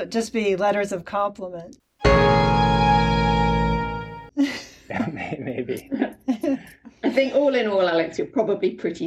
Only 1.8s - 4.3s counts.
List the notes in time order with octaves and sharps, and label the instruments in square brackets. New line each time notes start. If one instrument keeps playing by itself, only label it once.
[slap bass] A1 B2 D3 [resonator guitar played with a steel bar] G#4 C#5 [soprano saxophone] A#4 [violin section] G#5